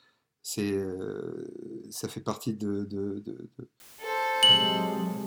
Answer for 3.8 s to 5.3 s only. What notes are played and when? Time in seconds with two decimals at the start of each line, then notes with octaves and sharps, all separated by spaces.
4.01 A4 C5
4.43 C3 F#3 G#3 F#7